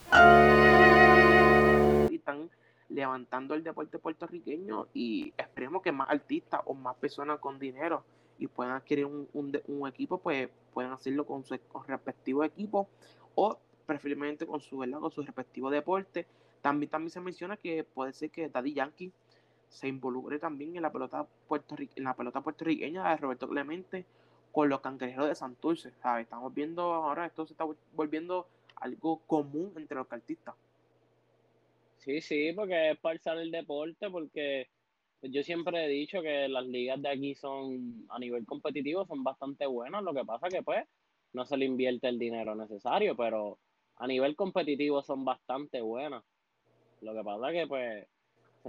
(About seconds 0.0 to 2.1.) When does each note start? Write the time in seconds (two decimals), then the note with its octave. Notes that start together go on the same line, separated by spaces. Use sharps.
0.12 D2 F4 D#5 F5 F#5 F6 F#6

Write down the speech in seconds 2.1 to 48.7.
y están levantando el deporte puertorriqueño y esperemos que más artistas o más personas con dinero y puedan adquirir un, un, equipo, pues pueden hacerlo con su respectivo equipo o preferiblemente con su, con su respectivo deporte. También, también se menciona que puede ser que Daddy Yankee se involucre también en la pelota en la pelota puertorriqueña de Roberto Clemente con los cangrejeros de Santurce. ¿sabes? Estamos viendo ahora, esto se está volviendo algo común entre los artistas. Sí, sí, porque es para el deporte, porque yo siempre he dicho que las ligas de aquí son, a nivel competitivo, son bastante buenas. Lo que pasa que pues no se le invierte el dinero necesario, pero a nivel competitivo son bastante buenas. Lo que pasa que pues se